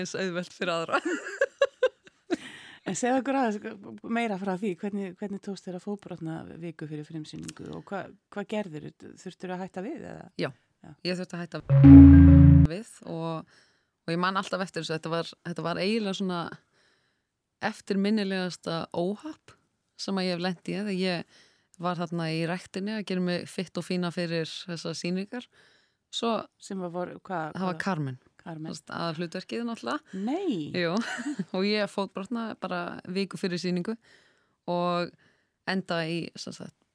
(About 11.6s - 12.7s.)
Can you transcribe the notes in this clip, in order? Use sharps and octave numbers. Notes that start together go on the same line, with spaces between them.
C#3
E2 C#4
E2
E3
C#3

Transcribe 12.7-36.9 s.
við og, og ég man alltaf eftir þessu, þetta var, þetta var eiginlega svona eftir minnilegasta óhapp sem að ég hef lendið ég var þarna í rektinni að gera mig fitt og fína fyrir þessar síningar svo sem var, hvað? það var Carmen, Carmen. að hlutverkið náttúrulega. Nei! Jú, og ég fótbrotna bara viku fyrir síningu og enda í sagt,